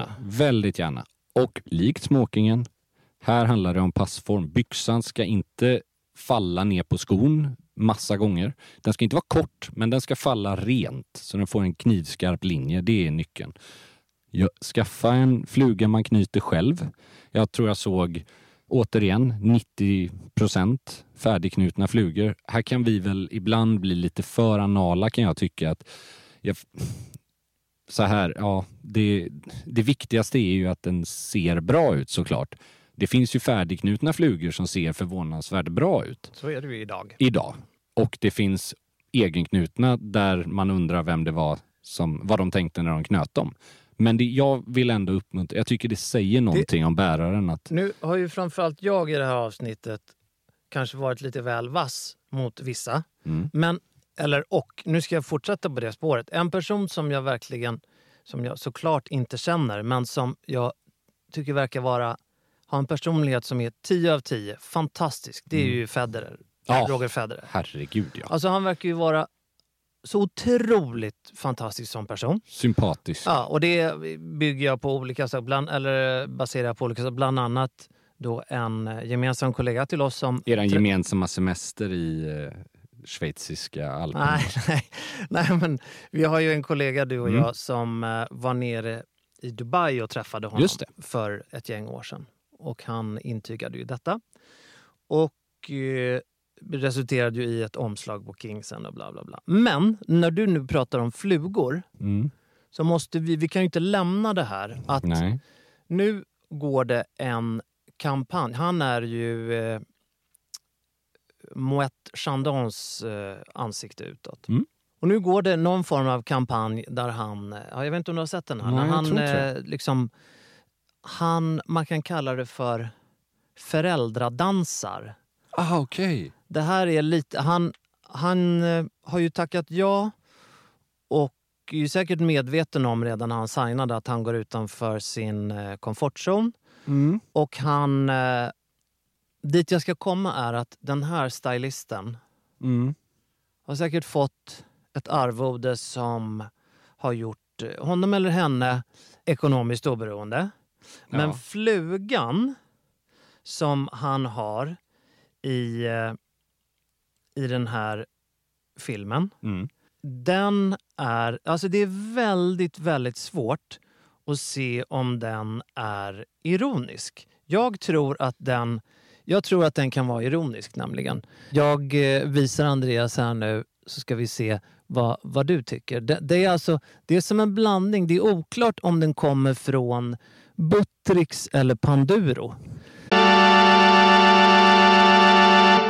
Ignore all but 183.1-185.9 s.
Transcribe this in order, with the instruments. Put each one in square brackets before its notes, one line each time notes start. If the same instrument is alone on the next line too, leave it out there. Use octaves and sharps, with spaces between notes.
[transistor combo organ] G3 A3 F#4 A4 D5 F5